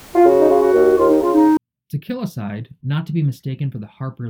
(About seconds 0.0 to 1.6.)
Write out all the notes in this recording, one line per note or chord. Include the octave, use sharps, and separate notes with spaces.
F4
C#3 F#4
D#4
C#3 F4
F#4
D#2
D#2 F4
D#4
C#3 F4
D#4